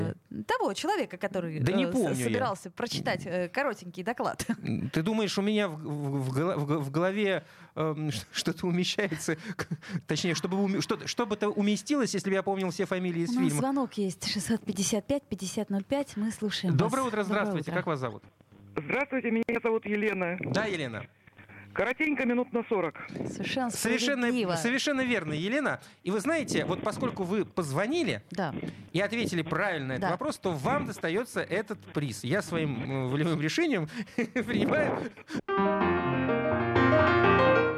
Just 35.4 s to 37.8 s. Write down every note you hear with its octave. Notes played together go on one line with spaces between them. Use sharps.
G4
G3
D#4
F2 F4
F4
C3
C4
A#3 D#4
D#4
A#2
F4
A#2 C4
D#4
A#2
F4
F2 G4
C5
D#3
A#4